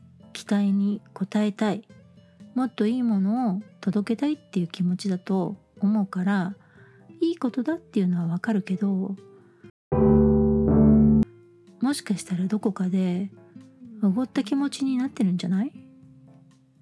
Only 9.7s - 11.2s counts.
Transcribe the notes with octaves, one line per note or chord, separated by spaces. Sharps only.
D2 D3 A3 G4 B4
D2 D3 A3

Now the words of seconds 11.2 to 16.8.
もしかしたらどこかでおごった気持ちになってるんじゃない？